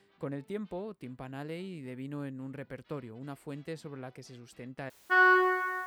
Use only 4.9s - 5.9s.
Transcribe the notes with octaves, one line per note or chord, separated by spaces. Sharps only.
F#4